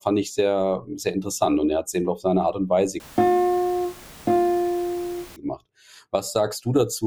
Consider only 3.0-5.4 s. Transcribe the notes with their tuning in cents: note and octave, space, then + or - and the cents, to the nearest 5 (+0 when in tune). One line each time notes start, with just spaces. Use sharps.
F4 +45
F4 +10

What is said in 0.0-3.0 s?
fand ich sehr, sehr interessant und er hat es eben auf seine Art und Weise